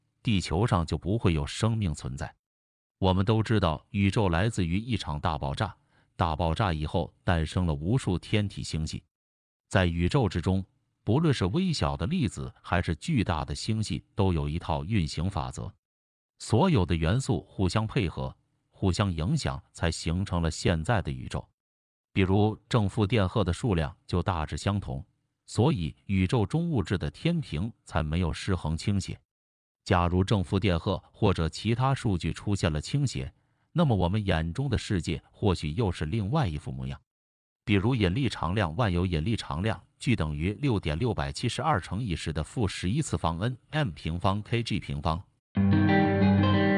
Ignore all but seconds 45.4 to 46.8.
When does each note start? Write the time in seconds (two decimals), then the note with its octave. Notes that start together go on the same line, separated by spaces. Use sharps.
45.57 G2
45.73 D#3
45.89 G3 G4
46.05 G2
46.21 G2 G#4
46.38 D#3
46.43 C5
46.54 G3